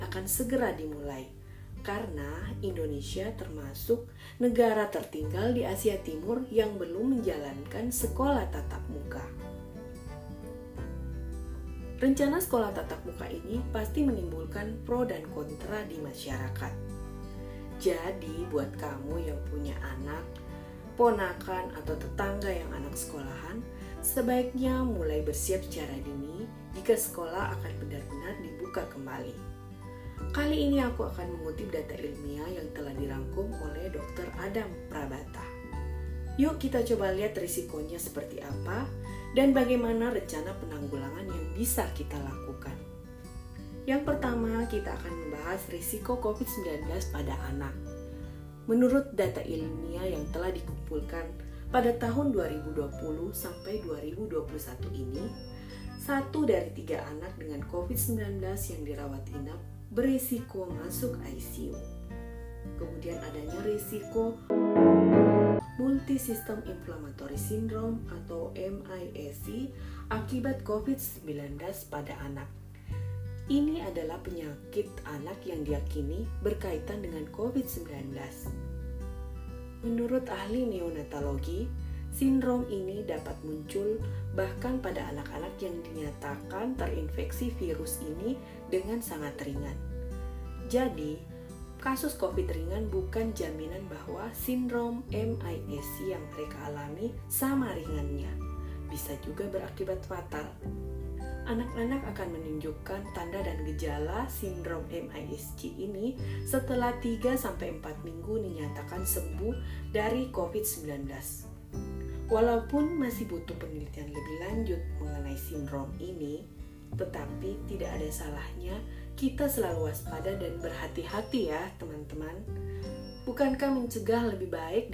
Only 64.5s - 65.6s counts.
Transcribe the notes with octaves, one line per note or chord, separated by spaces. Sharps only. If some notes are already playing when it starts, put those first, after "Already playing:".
Already playing: G#3 B3 E4
F#2 E3 A3
A2 G#3 B3 D4 G#4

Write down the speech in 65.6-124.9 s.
Multisystem Inflammatory Syndrome atau MISC akibat COVID-19 pada anak. Ini adalah penyakit anak yang diyakini berkaitan dengan COVID-19. Menurut ahli neonatologi, sindrom ini dapat muncul bahkan pada anak-anak yang dinyatakan terinfeksi virus ini dengan sangat ringan. Jadi, kasus COVID ringan bukan jaminan bahwa sindrom MIS yang mereka alami sama ringannya. Bisa juga berakibat fatal. Anak-anak akan menunjukkan tanda dan gejala sindrom MISC ini setelah 3-4 minggu dinyatakan sembuh dari COVID-19. Walaupun masih butuh penelitian lebih lanjut mengenai sindrom ini, tetapi tidak ada salahnya kita selalu waspada dan berhati-hati ya teman-teman. Bukankah mencegah lebih baik